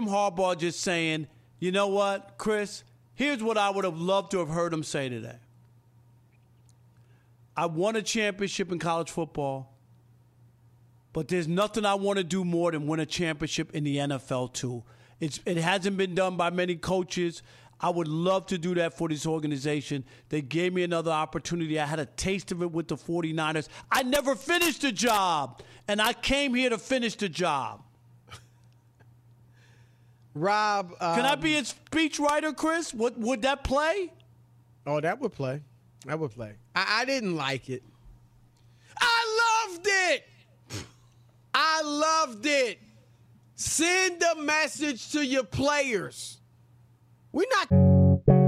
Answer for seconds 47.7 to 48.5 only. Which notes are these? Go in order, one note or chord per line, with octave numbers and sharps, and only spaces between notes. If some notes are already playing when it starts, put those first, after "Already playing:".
Already playing: F#2 C#3 F#3
C#3 F#3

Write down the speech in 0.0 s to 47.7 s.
Harbaugh just saying, "You know what, Chris? Here's what I would have loved to have heard him say today. I won a championship in college football, but there's nothing I want to do more than win a championship in the NFL too. It's it hasn't been done by many coaches. I would love to do that for this organization. They gave me another opportunity. I had a taste of it with the 49ers. I never finished the job, and I came here to finish the job. Rob, um, Can I be a speechwriter, Chris? Would would that play? Oh, that would play. That would play. I, I didn't like it. I loved it. I loved it. Send a message to your players. We're not